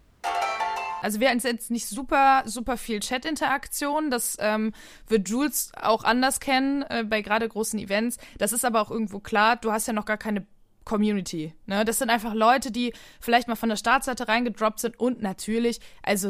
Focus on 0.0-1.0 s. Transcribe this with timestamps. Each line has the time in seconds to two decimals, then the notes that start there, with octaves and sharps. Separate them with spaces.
0.24 A3 D4 G4 F5 A5
0.35 F5
0.42 E5 G5
0.60 F5 A5
0.76 A5 C6